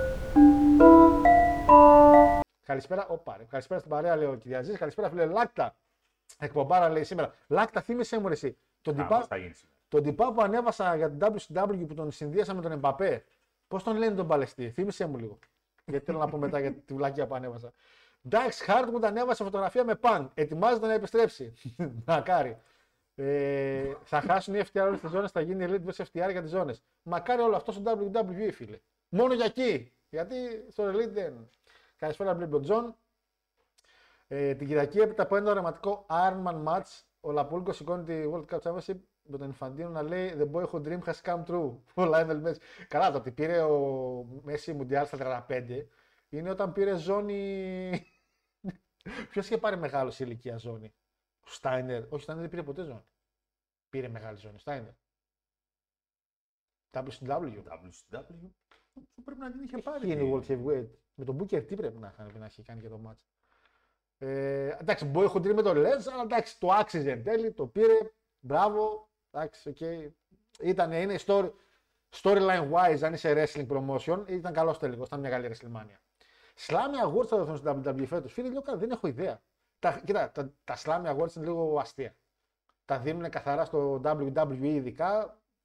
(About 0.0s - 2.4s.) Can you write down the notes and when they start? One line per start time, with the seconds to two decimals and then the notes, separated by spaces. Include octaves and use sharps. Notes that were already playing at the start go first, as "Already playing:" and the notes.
Already playing: C5
0.36 D4
0.80 E4 B4
1.25 F5
1.69 D4 B5
2.14 F5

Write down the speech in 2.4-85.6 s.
Καλησπέρα, όπα, ρε. καλησπέρα στην παρέα λέει ο Κυριαζής. Καλησπέρα φίλε Λάκτα. Εκπομπάρα λέει σήμερα. Λάκτα, θύμισε μου ρε, εσύ. Τον Χαμός τυπά, θα γίνει σήμερα. τον τυπά που ανέβασα για την WCW που τον συνδύασα με τον Εμπαπέ. Πώς τον λένε τον Παλαιστή, θύμισε μου λίγο. Γιατί θέλω να πω μετά για τη βλακία που ανέβασα. Dax Harwood ανέβασε φωτογραφία με παν. Ετοιμάζεται να επιστρέψει. Μακάρι. Ε, θα χάσουν οι FTR όλες τις ζώνες, θα γίνει Elite vs FTR για τις ζώνες. Μακάρι όλο αυτό στο WWE, φίλε. Μόνο για εκεί. Γιατί στο Elite δεν. Καλησπέρα, Μπλίμπλο Τζον. Ε, την Κυριακή έπειτα από ένα δραματικό Ironman match, ο La Pulga σηκώνει τη World Cup Championship με τον Infantino να λέει The boyhood dream has come true. Ο Lionel Messi. Καλά, το ότι πήρε ο Messi Μουντιάλ στα 35 είναι όταν πήρε ζώνη. Ποιος είχε πάρει μεγάλος σε ηλικία ζώνη; Ο Στάινερ. Όχι, ο Στάινερ δεν πήρε ποτέ ζώνη. Πήρε μεγάλη ζώνη. Στάινερ. WCW. WCW. Αυτό πρέπει να την είχε πάρει. Τι είναι η World Heavyweight. Με τον Booker τι πρέπει να, πρέπει να έχει κάνει και το match. Ε, εντάξει, μπορεί έχω με τον Λες, αλλά εντάξει, το άξιζε εν τέλει, το πήρε. Μπράβο. Εντάξει, OK. Okay. Ήταν, είναι story, storyline wise, αν είσαι wrestling promotion, ήταν καλός τελικός. Ήταν μια καλή WrestleMania. Slammy Awards θα δοθούν στην WWE φέτος. Φίλε, λέω δεν έχω ιδέα. Τα, κοίτα, τα, τα Slammy Awards είναι λίγο αστεία. Τα δίνουν καθαρά στο WWE ειδικά